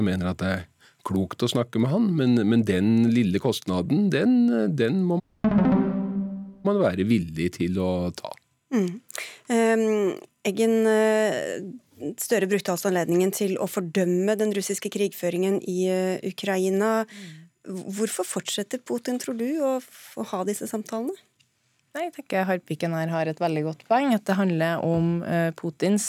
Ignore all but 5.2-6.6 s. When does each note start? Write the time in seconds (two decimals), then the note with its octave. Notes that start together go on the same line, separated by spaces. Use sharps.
5.44 A3
5.51 G#3
5.58 F#3
5.65 C4
5.72 G3